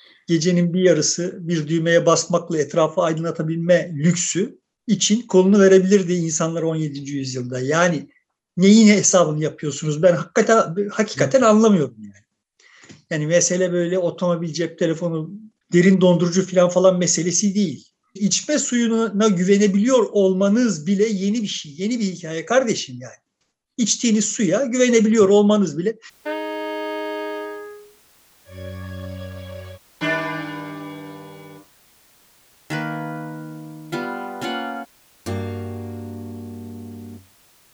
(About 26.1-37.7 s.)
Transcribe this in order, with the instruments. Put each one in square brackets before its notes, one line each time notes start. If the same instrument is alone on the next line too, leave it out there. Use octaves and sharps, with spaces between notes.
[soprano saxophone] D#4 [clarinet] G#4
[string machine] F#2 C#5 D5 G#6
[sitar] G2 D#3 D4
[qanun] D#3 A#3 B4
G3 B3 F4
A#3 C#4 F4 F#5
[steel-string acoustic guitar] G2 A#3 F#4 F5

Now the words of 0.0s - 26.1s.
gecenin bir yarısı bir düğmeye basmakla etrafı aydınlatabilme lüksü için kolunu verebilirdi insanlar 17. yüzyılda. Yani neyin hesabını yapıyorsunuz? Ben hakikaten hakikaten anlamıyorum yani. Yani mesele böyle otomobil, cep telefonu, derin dondurucu falan falan meselesi değil içme suyuna güvenebiliyor olmanız bile yeni bir şey, yeni bir hikaye kardeşim yani. İçtiğiniz suya güvenebiliyor olmanız bile.